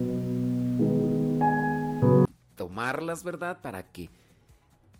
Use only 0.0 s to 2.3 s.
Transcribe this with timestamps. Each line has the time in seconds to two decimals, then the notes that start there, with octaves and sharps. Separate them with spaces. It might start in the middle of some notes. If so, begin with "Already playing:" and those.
Already playing: B2 F#3 B3
0.79 D#3 G#3 B3
1.41 G#5
2.02 C#3 F#3 B3